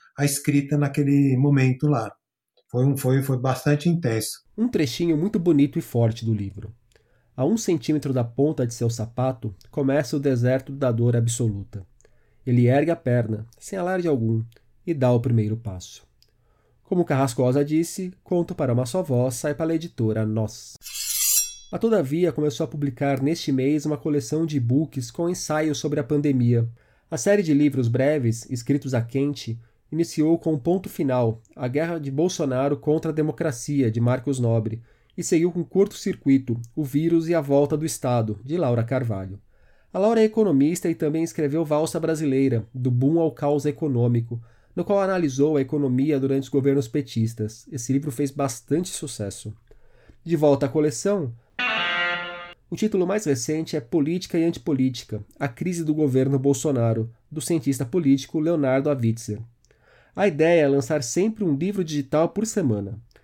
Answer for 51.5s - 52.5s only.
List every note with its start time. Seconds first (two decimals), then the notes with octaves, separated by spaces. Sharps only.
51.59 B3
51.68 A3
51.77 F3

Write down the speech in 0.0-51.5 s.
a escrita naquele momento lá. Foi, um, foi, foi bastante intenso. Um trechinho muito bonito e forte do livro. A um centímetro da ponta de seu sapato começa o deserto da dor absoluta. Ele ergue a perna, sem alarde algum, e dá o primeiro passo. Como Carrascosa disse, conto para uma só voz sai para a editora Nós. A Todavia começou a publicar neste mês uma coleção de e-books com ensaios sobre a pandemia. A série de livros breves, escritos a quente, iniciou com o ponto final, a guerra de Bolsonaro contra a democracia, de Marcos Nobre, e seguiu com curto-circuito, O Vírus e a Volta do Estado, de Laura Carvalho. A Laura é economista e também escreveu Valsa Brasileira, do boom ao caos econômico, no qual analisou a economia durante os governos petistas. Esse livro fez bastante sucesso. De volta à coleção,